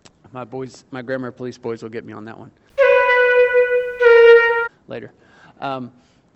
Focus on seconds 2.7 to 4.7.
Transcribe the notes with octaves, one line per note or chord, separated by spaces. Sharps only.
C#5
B4
B4
A#4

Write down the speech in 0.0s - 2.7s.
My boys, my grammar police boys will get me on that one